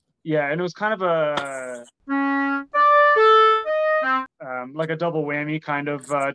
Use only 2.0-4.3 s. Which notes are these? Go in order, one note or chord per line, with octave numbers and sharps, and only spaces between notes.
C#4
D5
A4
D#5
C4